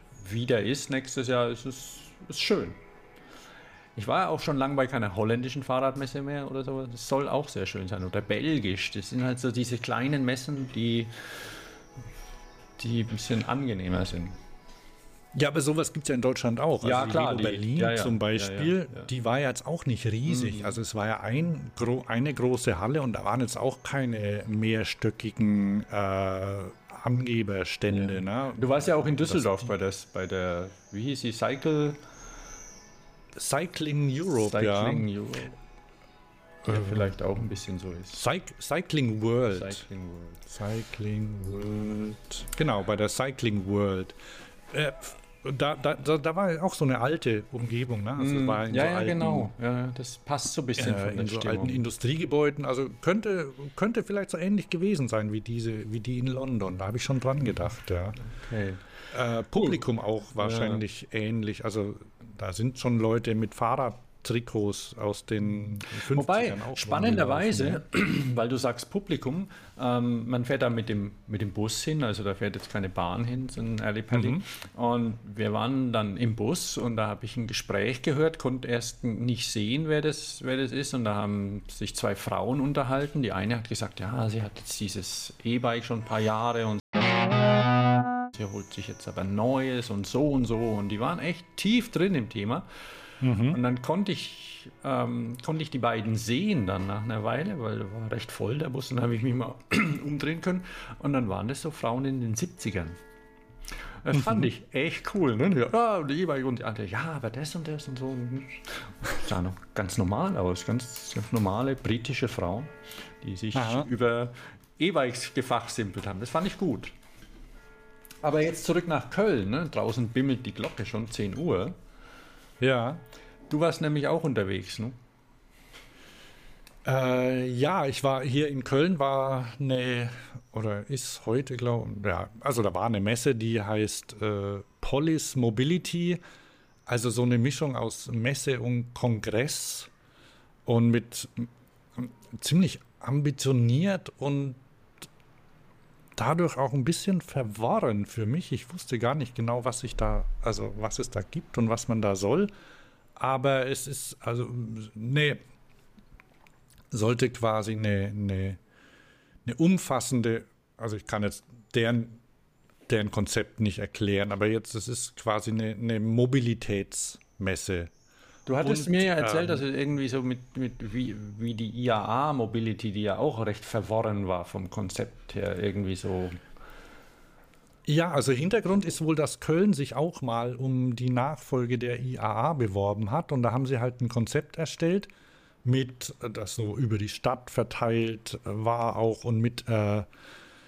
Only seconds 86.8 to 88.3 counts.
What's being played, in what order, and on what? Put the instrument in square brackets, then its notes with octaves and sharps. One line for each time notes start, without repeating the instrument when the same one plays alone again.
[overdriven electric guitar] G#2 [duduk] F3
[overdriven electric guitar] A#2 [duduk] F#3
[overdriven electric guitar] B2 [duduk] G#3
[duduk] B3
B3
B3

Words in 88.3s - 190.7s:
sie holt sich jetzt aber ein neues und so und so. Und die waren echt tief drin im Thema. Und dann konnte ich, ähm, konnte ich die beiden sehen dann nach einer Weile, weil der war recht voll der Bus und dann habe ich mich mal umdrehen können. Und dann waren das so Frauen in den 70ern. Das fand ich echt cool. Ne? Ja, ah, die E-Bike und die andere, ja, aber das und das und so. Sah noch ganz normal aus, ganz, ganz normale britische Frauen, die sich Aha. über E-Bikes gefachsimpelt haben. Das fand ich gut. Aber jetzt zurück nach Köln. Ne? Draußen bimmelt die Glocke schon 10 Uhr. Ja. Du warst nämlich auch unterwegs, ne? Äh, ja, ich war hier in Köln, war eine, oder ist heute, glaube ich, ja, also da war eine Messe, die heißt äh, Polis Mobility, also so eine Mischung aus Messe und Kongress. und mit ziemlich ambitioniert und dadurch auch ein bisschen verworren für mich. Ich wusste gar nicht genau, was ich da, also was es da gibt und was man da soll. Aber es ist, also, ne, sollte quasi eine, eine, eine umfassende, also ich kann jetzt deren, deren Konzept nicht erklären, aber jetzt, es ist quasi eine, eine Mobilitätsmesse Du hattest Und, mir ja erzählt, ähm, dass es irgendwie so mit, mit wie, wie die IAA Mobility, die ja auch recht verworren war vom Konzept her, irgendwie so. Ja, also Hintergrund ist wohl, dass Köln sich auch mal um die Nachfolge der IAA beworben hat und da haben sie halt ein Konzept erstellt mit, das so über die Stadt verteilt war auch und mit äh,